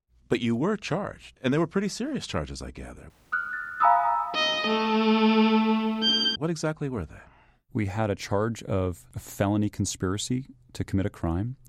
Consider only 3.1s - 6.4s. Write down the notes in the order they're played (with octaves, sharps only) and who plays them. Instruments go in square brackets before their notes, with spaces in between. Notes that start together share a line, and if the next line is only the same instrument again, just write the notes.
[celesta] D#6 F6 F#6
A6
F5 G#5 A#5 B5 D#6 E6
[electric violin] D#5
A3
G6